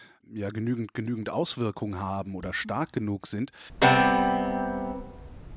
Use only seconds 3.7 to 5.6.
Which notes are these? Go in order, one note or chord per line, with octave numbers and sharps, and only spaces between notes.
C3 G3 B3 C4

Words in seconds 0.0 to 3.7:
ja genügend, genügend Auswirkungen haben oder stark genug sind,